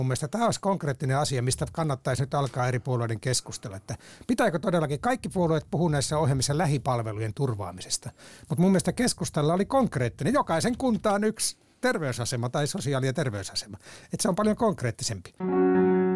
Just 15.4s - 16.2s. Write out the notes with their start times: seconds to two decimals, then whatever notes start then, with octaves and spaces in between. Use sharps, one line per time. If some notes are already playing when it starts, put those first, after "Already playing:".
Already playing: F#3
15.48 C#4 F#4
15.75 F#3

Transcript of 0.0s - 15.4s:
mielestä. Tämä olisi konkreettinen asia, mistä kannattaisi nyt alkaa eri puolueiden keskustella. Että pitääkö todellakin kaikki puolueet puhua näissä ohjelmissa lähipalvelujen turvaamisesta? Mutta mun mielestä keskustalla oli konkreettinen. Jokaisen kuntaan yksi terveysasema tai sosiaali- ja terveysasema. Et se on paljon konkreettisempi.